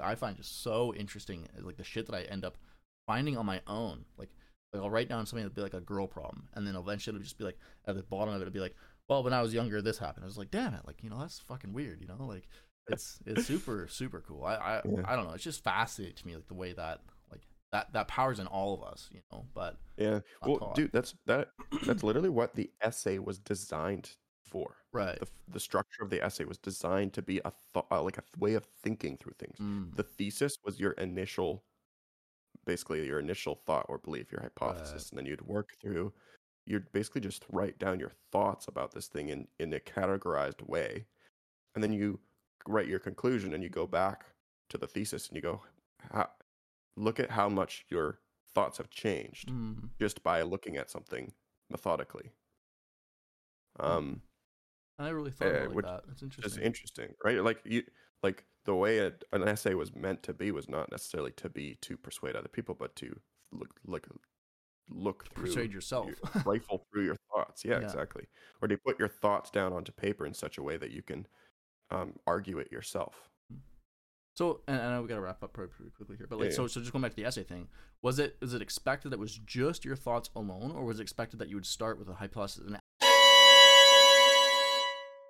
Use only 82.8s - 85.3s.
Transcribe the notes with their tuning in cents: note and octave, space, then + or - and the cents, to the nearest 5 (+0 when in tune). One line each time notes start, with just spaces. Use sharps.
C#5 +0 B5 +0